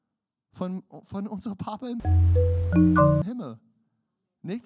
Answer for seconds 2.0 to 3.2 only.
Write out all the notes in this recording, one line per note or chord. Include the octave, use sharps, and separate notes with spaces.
F2
B4
F3 D#4
D3 D5 C6 D6 F#6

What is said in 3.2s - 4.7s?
Himmel. Nicht